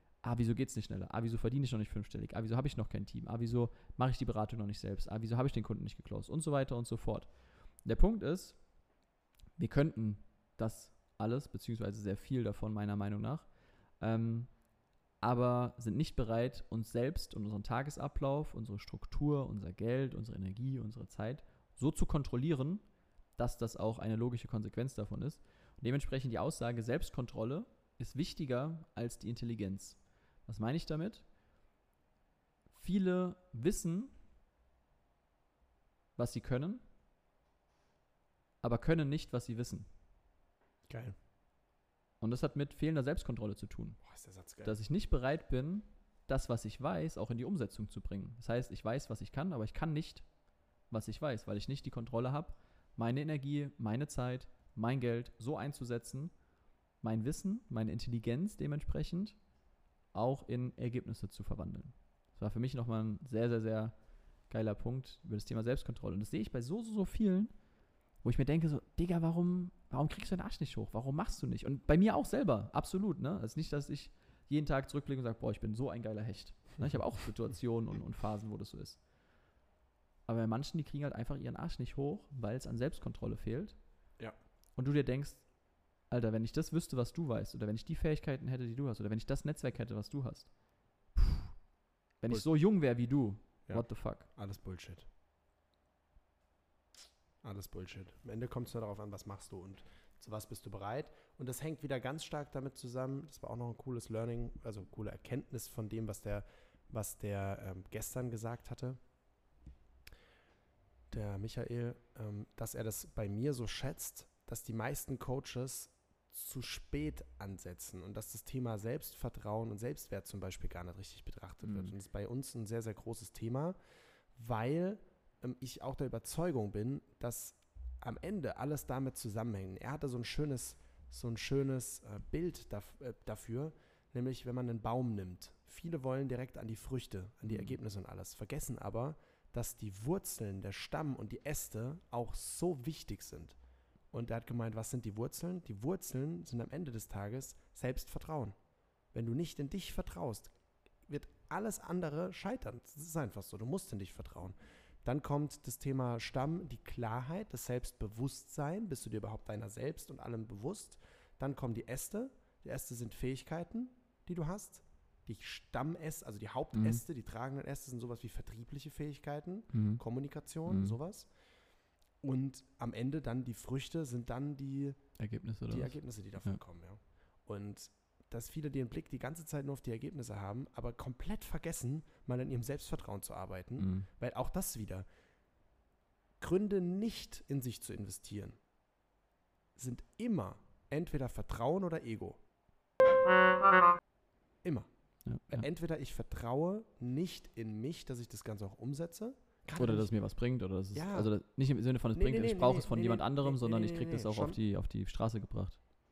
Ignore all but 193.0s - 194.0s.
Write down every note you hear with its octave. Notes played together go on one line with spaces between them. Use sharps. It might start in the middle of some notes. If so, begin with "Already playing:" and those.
Already playing: C5
F#3
G3
F#3
F3